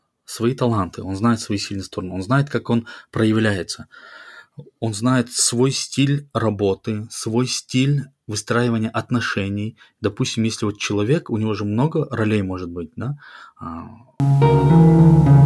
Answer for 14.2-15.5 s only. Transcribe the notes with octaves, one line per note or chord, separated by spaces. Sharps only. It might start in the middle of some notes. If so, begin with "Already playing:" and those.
Already playing: C#3
D2 A#4
E3
D2
C#3